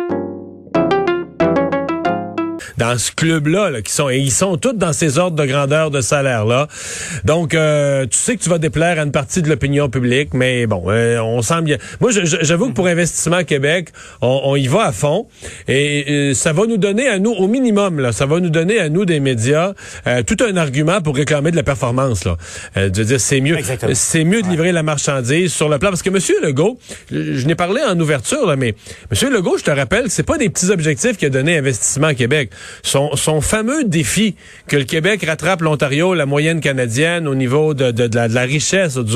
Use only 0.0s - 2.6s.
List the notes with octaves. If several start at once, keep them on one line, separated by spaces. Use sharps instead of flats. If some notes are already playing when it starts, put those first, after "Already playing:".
Already playing: F4 F5
G2 F3 A#3 C#4
E2 C#3 F3 E4 E5
G4 G5
F4 F5
F2 E3 G3 E4 E5
C#4 C#5
C#4 C#5
E4 E5
G#2 F3 C4 F4 F5
E4 E5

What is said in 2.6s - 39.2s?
dans ce club-là, qui sont, et ils sont tous dans ces ordres de grandeur de salaire-là. Donc, euh, tu sais que tu vas déplaire à une partie de l'opinion publique, mais bon, euh, on semble... Moi, j'avoue que pour Investissement Québec, on, y va à fond, et, ça va nous donner à nous, au minimum, là, ça va nous donner à nous, des médias, euh, tout un argument pour réclamer de la performance, là. de dire, c'est mieux, c'est mieux de livrer la marchandise sur le plan, parce que Monsieur Legault, je, n'ai parlé en mais M. Legault, je te rappelle, c'est pas des petits objectifs qu'il a donné Investissement Québec. Son, son fameux défi que le Québec rattrape l'Ontario, la moyenne canadienne, au niveau de, de, la, richesse, du